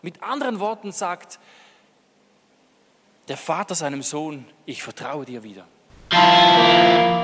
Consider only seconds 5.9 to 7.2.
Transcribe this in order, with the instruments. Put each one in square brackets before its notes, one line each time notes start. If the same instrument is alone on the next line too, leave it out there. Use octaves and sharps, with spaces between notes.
[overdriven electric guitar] F3 E4 [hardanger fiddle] F4 A5
[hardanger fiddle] A#3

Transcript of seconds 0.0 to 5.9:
Mit anderen Worten sagt der Vater seinem Sohn, ich vertraue dir wieder.